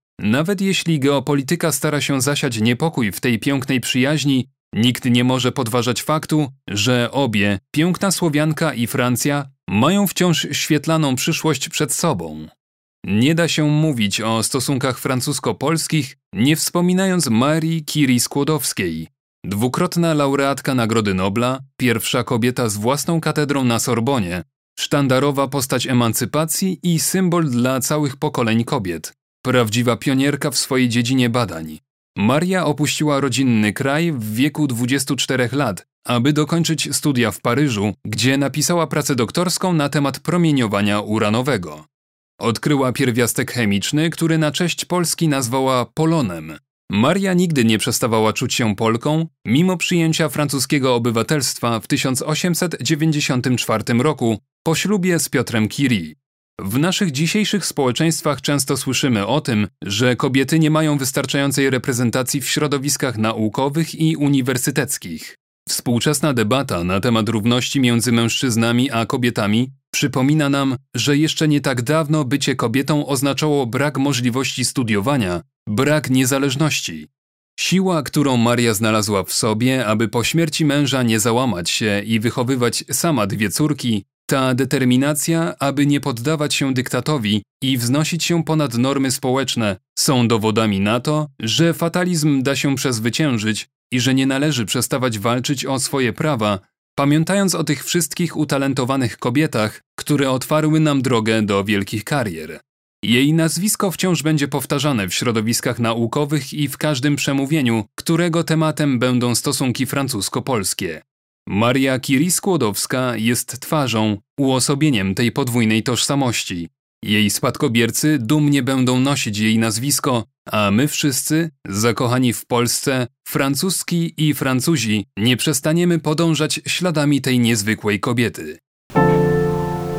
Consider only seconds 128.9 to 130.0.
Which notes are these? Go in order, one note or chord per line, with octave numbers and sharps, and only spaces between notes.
F2 D3 F3 A4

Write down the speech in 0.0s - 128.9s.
Nawet jeśli geopolityka stara się zasiać niepokój w tej pięknej przyjaźni, nikt nie może podważać faktu, że obie, piękna Słowianka i Francja, mają wciąż świetlaną przyszłość przed sobą. Nie da się mówić o stosunkach francusko-polskich, nie wspominając Marii Curie Skłodowskiej, dwukrotna laureatka Nagrody Nobla, pierwsza kobieta z własną katedrą na Sorbonie, sztandarowa postać emancypacji i symbol dla całych pokoleń kobiet, prawdziwa pionierka w swojej dziedzinie badań. Maria opuściła rodzinny kraj w wieku 24 lat, aby dokończyć studia w Paryżu, gdzie napisała pracę doktorską na temat promieniowania uranowego. Odkryła pierwiastek chemiczny, który na cześć Polski nazwała polonem. Maria nigdy nie przestawała czuć się Polką, mimo przyjęcia francuskiego obywatelstwa w 1894 roku po ślubie z Piotrem Curie. W naszych dzisiejszych społeczeństwach często słyszymy o tym, że kobiety nie mają wystarczającej reprezentacji w środowiskach naukowych i uniwersyteckich. Współczesna debata na temat równości między mężczyznami a kobietami przypomina nam, że jeszcze nie tak dawno bycie kobietą oznaczało brak możliwości studiowania, brak niezależności. Siła, którą Maria znalazła w sobie, aby po śmierci męża nie załamać się i wychowywać sama dwie córki, ta determinacja, aby nie poddawać się dyktatowi i wznosić się ponad normy społeczne, są dowodami na to, że fatalizm da się przezwyciężyć i że nie należy przestawać walczyć o swoje prawa, pamiętając o tych wszystkich utalentowanych kobietach, które otwarły nam drogę do wielkich karier. Jej nazwisko wciąż będzie powtarzane w środowiskach naukowych i w każdym przemówieniu, którego tematem będą stosunki francusko-polskie. Maria Curie-Skłodowska jest twarzą, uosobieniem tej podwójnej tożsamości. Jej spadkobiercy dumnie będą nosić jej nazwisko, a my wszyscy, zakochani w Polsce, francuski i Francuzi, nie przestaniemy podążać śladami tej niezwykłej kobiety.